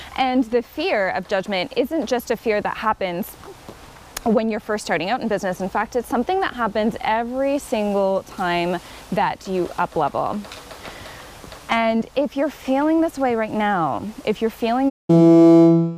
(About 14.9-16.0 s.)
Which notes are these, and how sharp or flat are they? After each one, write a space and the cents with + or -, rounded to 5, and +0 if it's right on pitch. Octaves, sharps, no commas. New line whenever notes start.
E3 +15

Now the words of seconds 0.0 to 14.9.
And the fear of judgment isn't just a fear that happens when you're first starting out in business. In fact, it's something that happens every single time that you up level. And if you're feeling this way right now, if you're feeling